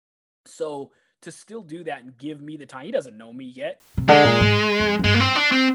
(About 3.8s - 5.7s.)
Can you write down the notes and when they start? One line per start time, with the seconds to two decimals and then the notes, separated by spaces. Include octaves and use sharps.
3.97 C3
4.09 D3 G#3
4.24 A#2
4.41 G#2
4.80 F2
4.99 F2
5.04 G2 G#3
5.14 A#3
5.20 C4
5.36 D4
5.52 C4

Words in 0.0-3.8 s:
So to still do that and give me the time, he doesn't know me yet.